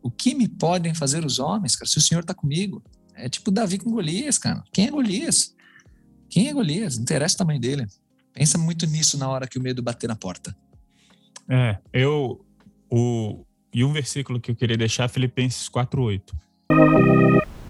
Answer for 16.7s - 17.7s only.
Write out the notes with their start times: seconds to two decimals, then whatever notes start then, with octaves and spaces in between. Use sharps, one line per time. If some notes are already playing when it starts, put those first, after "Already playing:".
Already playing: D#3 C4 D#4 D#5
16.96 C3 E3 G3